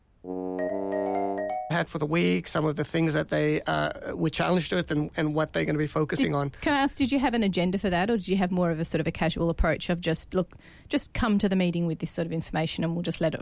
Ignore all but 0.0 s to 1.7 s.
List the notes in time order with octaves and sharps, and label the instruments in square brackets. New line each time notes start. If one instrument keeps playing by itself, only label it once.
[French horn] F#2
[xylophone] D#5
[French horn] G2 [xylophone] E5
[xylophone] D#5
F#5
F5
D#5
F#5